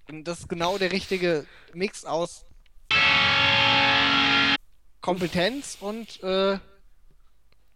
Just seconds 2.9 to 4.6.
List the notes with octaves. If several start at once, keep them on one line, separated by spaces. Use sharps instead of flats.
C#4 A4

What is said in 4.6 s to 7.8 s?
Kompetenz und äh,